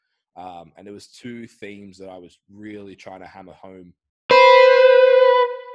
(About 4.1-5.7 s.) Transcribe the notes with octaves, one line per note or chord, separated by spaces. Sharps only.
B4 C5